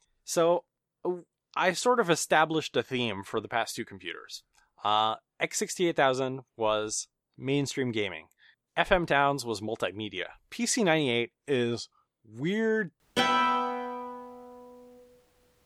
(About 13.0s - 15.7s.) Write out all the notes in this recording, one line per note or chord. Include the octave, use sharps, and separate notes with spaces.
B3 E5 G5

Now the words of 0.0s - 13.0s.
so I sort of established a theme for the past two computers. Uh, X68000 was mainstream gaming. FM Towns was multimedia. PC98 is weird,